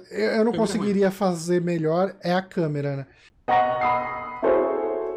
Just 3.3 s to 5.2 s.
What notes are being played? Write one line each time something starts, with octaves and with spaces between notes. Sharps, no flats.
D#5 F#5 A#5 C#6 A#6
B5 D#6 C7
E4 F#4 G#4 A4 C5 C#5